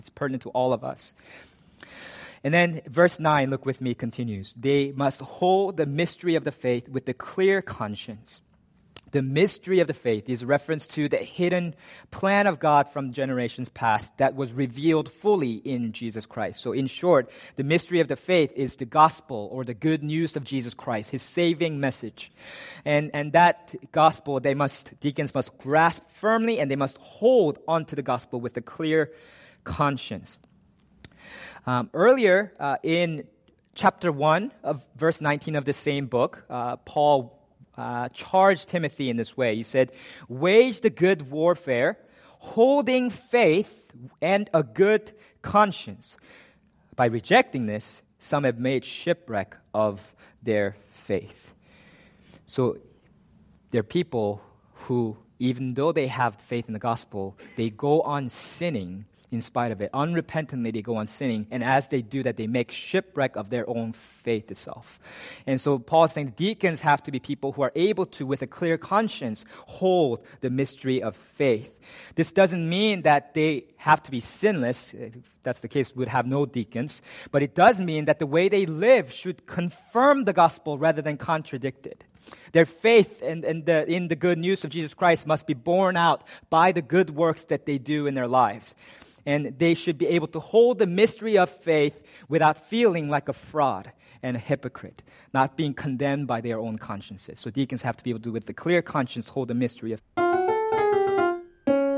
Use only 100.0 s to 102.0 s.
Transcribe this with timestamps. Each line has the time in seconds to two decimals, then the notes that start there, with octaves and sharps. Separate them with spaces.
100.17 F4
100.33 F#4
100.48 A4
100.72 A4
100.77 G#4
100.92 G4
101.07 G4
101.18 F4
101.67 C#4